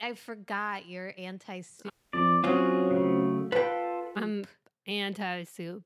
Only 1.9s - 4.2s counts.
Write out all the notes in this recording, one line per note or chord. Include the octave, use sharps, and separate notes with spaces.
F2 D5
F#3 C4 C#4 F4 F#4 G#4
C#3 A3
F4 A4 B4 G5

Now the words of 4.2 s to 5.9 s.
I'm anti soup.